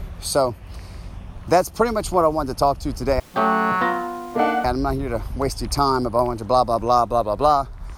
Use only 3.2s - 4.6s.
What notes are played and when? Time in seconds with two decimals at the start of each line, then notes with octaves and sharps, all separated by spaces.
3.36 F#3 A3 C#4 G4
3.81 B3 F4 A#5
4.35 A#3 D4 D#4 F#5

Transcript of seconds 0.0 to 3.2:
So that's pretty much what I wanted to talk to you today.